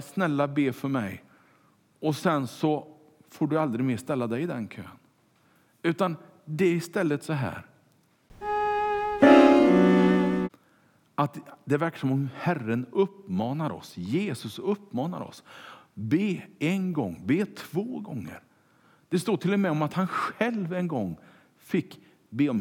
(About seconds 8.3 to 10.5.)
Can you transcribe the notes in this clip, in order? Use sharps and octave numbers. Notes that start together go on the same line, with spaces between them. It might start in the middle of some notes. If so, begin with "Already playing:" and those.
G#4
C4 C#4 D#4 F4 G#4 D5 E5
F#3 B3 D4